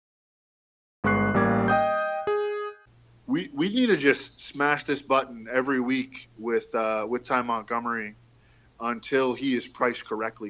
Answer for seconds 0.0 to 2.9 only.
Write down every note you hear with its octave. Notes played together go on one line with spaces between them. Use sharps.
G1 G#3 B3 C#6 F#6 C7
A1 G3 A#3 D6 G#6
D#5 G5 D#6 G6
G#4